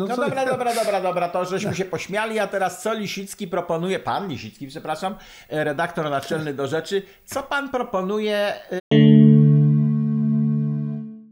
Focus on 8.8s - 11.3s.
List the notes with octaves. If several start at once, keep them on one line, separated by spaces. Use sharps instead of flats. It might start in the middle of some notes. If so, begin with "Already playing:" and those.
D3 A3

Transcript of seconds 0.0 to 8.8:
No, no dobra, dobra, dobra, dobra, to żeśmy się pośmiali, a teraz co Lisicki proponuje, pan Lisicki, przepraszam, redaktor naczelny do rzeczy. Co pan proponuje,